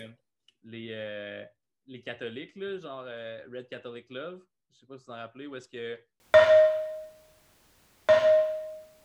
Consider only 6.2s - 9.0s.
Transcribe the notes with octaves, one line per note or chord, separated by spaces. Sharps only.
D#5
D#5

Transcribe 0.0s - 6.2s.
Les, les, euh, les catholiques, là, genre euh, Red Catholic Love. Je sais pas si vous en rappelez, où est-ce que,